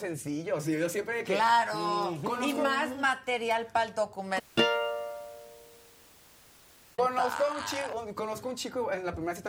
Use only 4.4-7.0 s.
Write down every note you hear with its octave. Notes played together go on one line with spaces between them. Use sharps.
A#4 D5 F5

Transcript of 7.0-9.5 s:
Conozco un chico, conozco a un chico, en la primera cita